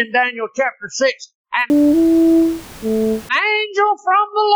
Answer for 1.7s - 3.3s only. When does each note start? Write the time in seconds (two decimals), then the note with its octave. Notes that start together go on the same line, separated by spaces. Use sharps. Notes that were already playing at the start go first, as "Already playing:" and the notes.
Already playing: D4
1.94 E4
2.83 A3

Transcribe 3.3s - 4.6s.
angel from the